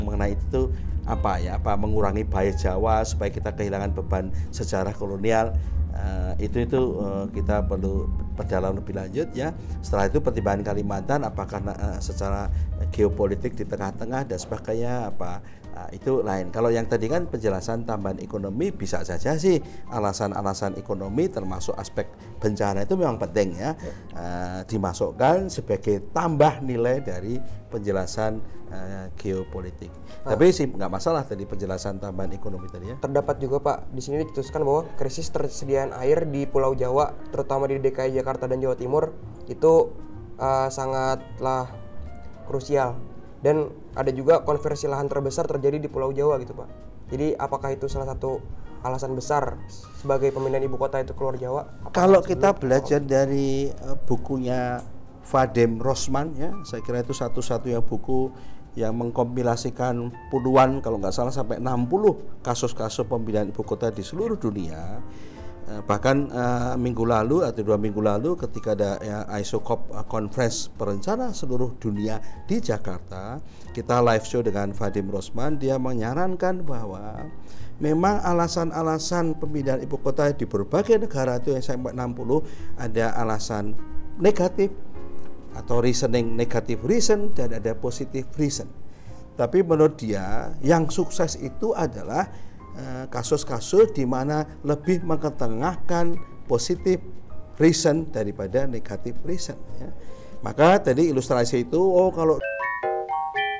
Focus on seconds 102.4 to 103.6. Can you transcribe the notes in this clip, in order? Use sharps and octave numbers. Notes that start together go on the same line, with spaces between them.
C#5 E5 G6 E7
B5 C#6 A6 A#6 C#7
F#4 A#4 C5 D#5 G5
G5 A#5 C#6
G#4 G5 A6 B6 D7 G7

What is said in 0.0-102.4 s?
mengenai itu apa ya? Apa mengurangi bahaya Jawa supaya kita kehilangan beban sejarah kolonial? Eh, itu itu eh, kita perlu perdalam lebih lanjut ya. Setelah itu pertimbangan Kalimantan apakah eh, secara geopolitik di tengah-tengah dan sebagainya apa Nah, itu lain. Kalau yang tadi kan penjelasan tambahan ekonomi bisa saja sih alasan-alasan ekonomi termasuk aspek bencana itu memang penting ya, Uh, dimasukkan sebagai tambah nilai dari penjelasan uh, geopolitik. Tapi sih nggak masalah tadi penjelasan tambahan ekonomi tadi ya. Terdapat juga Pak, di sini dituliskan bahwa krisis tersediaan air di Pulau Jawa, terutama di DKI Jakarta dan Jawa Timur, itu uh, sangatlah krusial. Dan ada juga konversi lahan terbesar terjadi di Pulau Jawa gitu Pak. Jadi apakah itu salah satu alasan besar sebagai pemindahan ibu kota itu keluar Jawa? Apakah Kalau kita belajar dari eh, bukunya Vadim Rosman ya, saya kira itu satu-satunya buku yang mengkompilasikan puluhan kalau nggak salah sampai 60 kasus-kasus pemindahan ibu kota di seluruh dunia. Eh, bahkan eh, minggu lalu atau dua minggu lalu ketika ada ya, ISOCOP eh, Conference perencana seluruh dunia di Jakarta kita live show dengan Vadim Rosman dia menyarankan bahwa memang alasan-alasan pemindahan ibu kota di berbagai negara itu yang sampai 60 ada alasan negatif atau reasoning negative reason dan ada positive reason. Tapi menurut dia yang sukses itu adalah kasus-kasus di mana lebih mengetengahkan positif reason daripada negatif reason ya. Maka tadi ilustrasi itu oh kalau